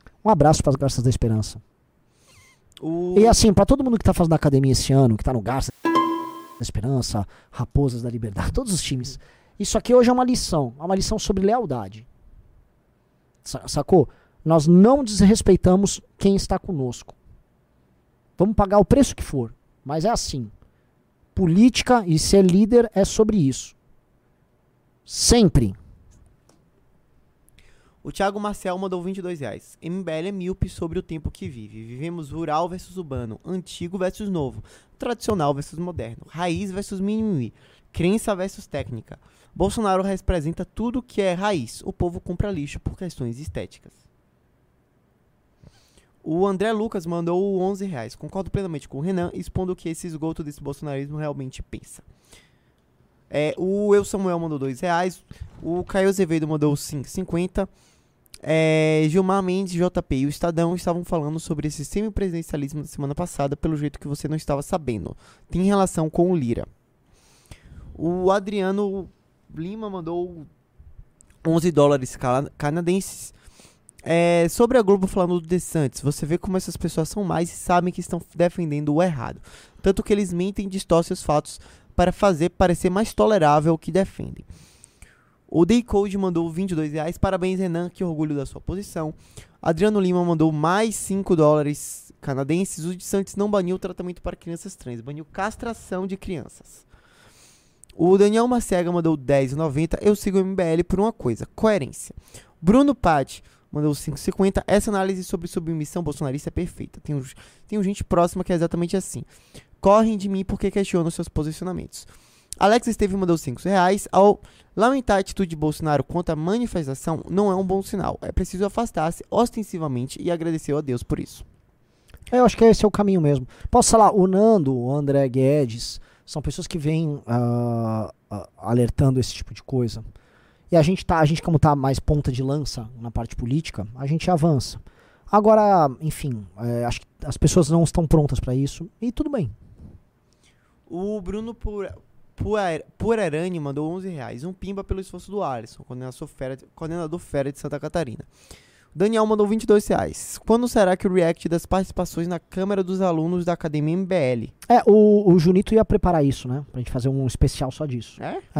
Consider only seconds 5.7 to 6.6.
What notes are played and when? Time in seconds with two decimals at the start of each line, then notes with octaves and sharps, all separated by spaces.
5.85 E4
5.95 C6